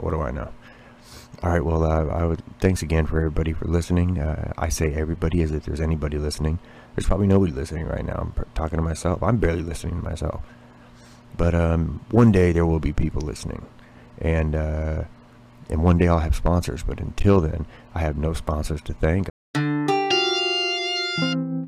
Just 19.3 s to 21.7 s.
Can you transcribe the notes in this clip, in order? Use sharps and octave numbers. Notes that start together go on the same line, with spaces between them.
D3
G4
F4 F#4 F5
E3 C4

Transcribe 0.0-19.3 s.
What do I know? All right. Well, uh, I would. Thanks again for everybody for listening. Uh, I say everybody as if there's anybody listening. There's probably nobody listening right now. Talking to myself. I'm barely listening to myself. But um, one day there will be people listening, and uh, and one day I'll have sponsors. But until then, I have no sponsors to thank.